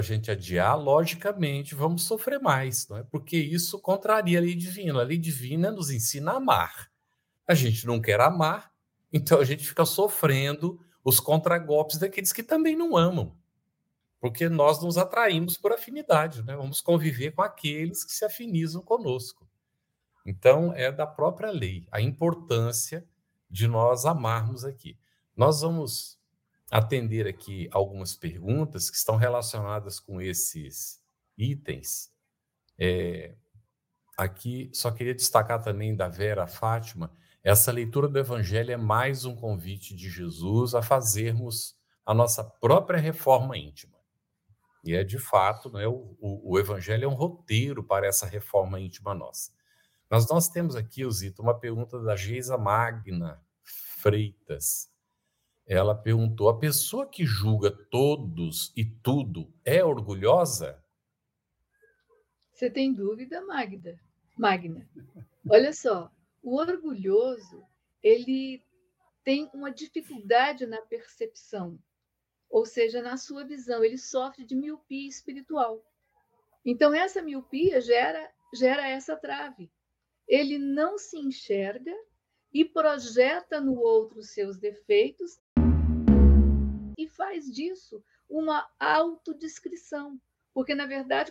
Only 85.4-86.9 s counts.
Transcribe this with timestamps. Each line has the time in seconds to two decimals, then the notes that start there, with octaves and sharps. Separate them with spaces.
85.57 D#2
86.08 C#2